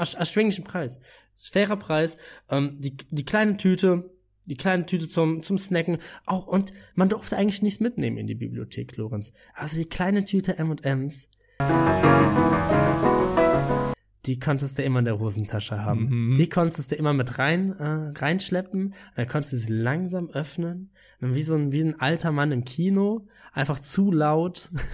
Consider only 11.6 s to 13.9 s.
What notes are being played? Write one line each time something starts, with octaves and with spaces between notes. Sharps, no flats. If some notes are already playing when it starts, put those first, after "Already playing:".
Already playing: C#3
E3 B3
F#2
C#3 E3 A#3 C#4
G#2
E3 B3
E2
C#3 G#3 D#4
E3
G#3 B3 F#4
F#3
B3 E4 B4 E5
C#3
G#3 B3